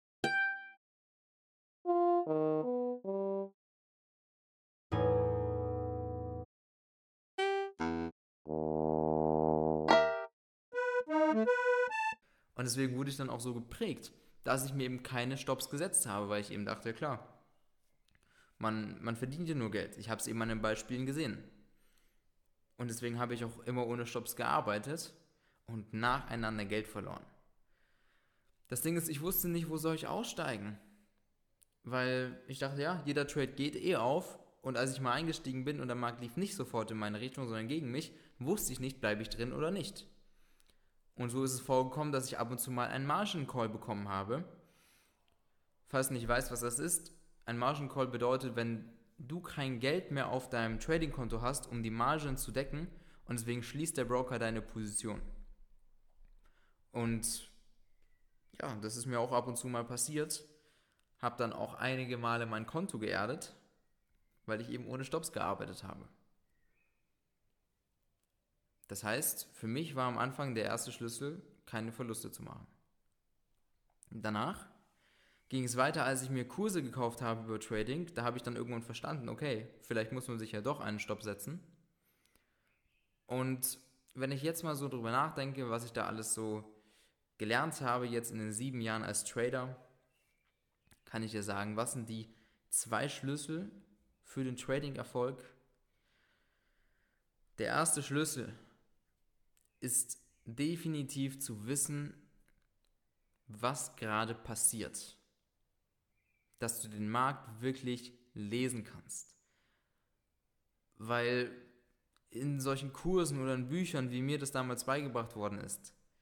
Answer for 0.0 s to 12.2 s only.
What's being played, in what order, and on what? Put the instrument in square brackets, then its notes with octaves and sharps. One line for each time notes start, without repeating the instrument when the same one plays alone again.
[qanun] G5
[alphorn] F4
D#3
B3
G3
[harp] E2 A2 D#4 G#5
[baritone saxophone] G4
E2
[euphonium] D#2
[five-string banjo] G4 A#4 E5
[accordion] B4
D#4
A3
B4
A5